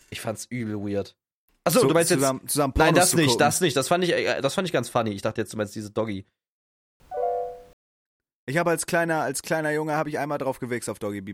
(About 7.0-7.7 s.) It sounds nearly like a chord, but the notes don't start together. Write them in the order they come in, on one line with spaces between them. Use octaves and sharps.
F#5 D5 B4 C#5 F5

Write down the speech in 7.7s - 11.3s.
Ich habe als kleiner, als kleiner Junge habe ich einmal drauf gewichst auf Doggy B